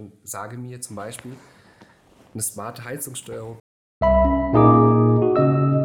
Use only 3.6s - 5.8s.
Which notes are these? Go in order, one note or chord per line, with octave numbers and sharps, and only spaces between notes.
C2 E5 B5
C#4
A#2 A#3 D#4 G#4 D#5 D6
F#4
C#3 C#4 D#5 E6